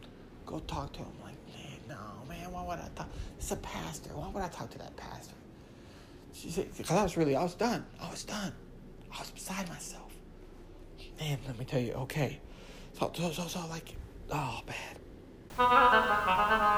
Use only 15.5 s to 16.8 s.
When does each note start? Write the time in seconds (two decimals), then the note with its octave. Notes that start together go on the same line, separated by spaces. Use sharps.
15.59 B3
15.71 B3
15.76 C#4
15.81 B3
15.92 A3
16.09 G#3
16.27 F#3
16.38 G#3
16.49 A3
16.60 G#3